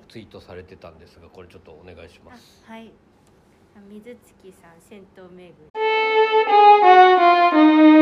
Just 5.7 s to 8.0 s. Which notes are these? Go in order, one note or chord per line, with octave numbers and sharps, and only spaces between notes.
A4
G#4
F#4
F4
D#4